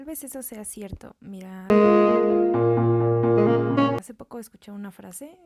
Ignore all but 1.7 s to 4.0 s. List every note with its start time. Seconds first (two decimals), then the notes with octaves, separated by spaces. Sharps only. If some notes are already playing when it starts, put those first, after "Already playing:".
Already playing: G#3 A#3
1.84 F4
2.08 A#3
2.30 F4
2.54 A#2
2.77 A#2
3.00 A#2
3.23 A#2
3.37 G#3
3.46 C#3 A#3
3.70 C#3
3.77 C#4